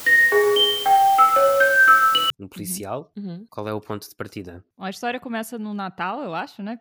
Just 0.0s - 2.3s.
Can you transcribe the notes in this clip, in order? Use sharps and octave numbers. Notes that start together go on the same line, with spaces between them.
A#6
G#4
G7
G5
E6
C#5
G6
E6
F#7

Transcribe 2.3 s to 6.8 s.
Um uhum. policial. Uhum. Qual é o ponto de partida? A história começa no Natal, eu acho, né?